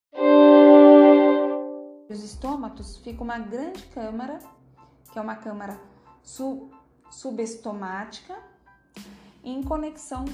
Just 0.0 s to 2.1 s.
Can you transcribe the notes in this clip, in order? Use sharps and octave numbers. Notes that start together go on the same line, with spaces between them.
D4 G4 C5
C5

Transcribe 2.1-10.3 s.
os estômatos fica uma grande câmara, que é uma câmara sub subestomática, em conexão